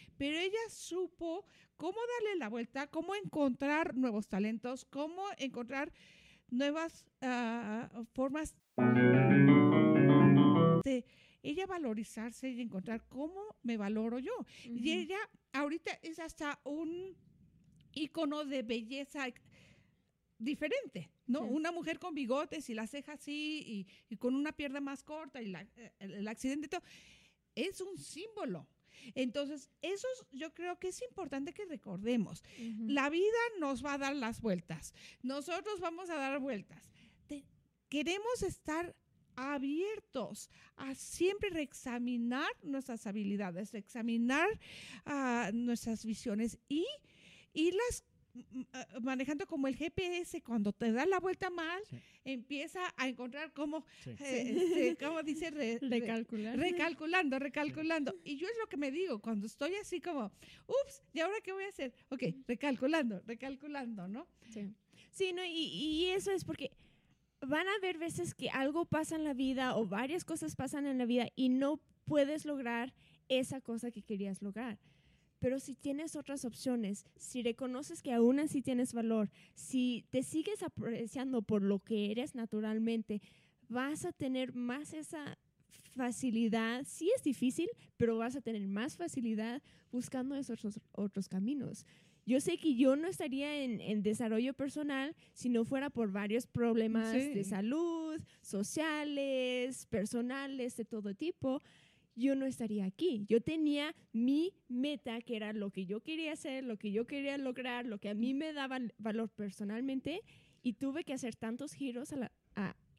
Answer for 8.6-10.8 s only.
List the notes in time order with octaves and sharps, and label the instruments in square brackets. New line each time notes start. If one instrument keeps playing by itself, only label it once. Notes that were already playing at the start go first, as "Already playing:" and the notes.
[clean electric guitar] B2 [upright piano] A3
[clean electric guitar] B2
[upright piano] F#3
[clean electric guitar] C3
[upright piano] C2
[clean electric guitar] C#3
[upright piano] B2 [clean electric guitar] D3
[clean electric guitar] D#3 [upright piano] A3
[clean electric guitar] C#3 [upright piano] F#3
[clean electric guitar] D3
[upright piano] C2 [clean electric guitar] C#3
[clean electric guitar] D3
[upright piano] B2
[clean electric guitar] E3